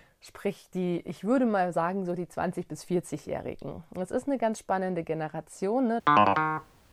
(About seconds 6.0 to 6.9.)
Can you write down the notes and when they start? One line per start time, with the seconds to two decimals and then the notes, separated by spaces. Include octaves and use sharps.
6.07 D3
6.17 G#2
6.26 G2
6.36 D#3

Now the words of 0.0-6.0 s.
sprich die, ich würde mal sagen, so die 20- bis 40-Jährigen. Es ist eine ganz spannende Generation, ne?